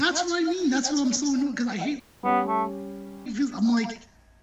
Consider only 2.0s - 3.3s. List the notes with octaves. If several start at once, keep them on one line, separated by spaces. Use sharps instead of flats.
G3 B3 C#4 G4
A3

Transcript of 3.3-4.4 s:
Because I'm like,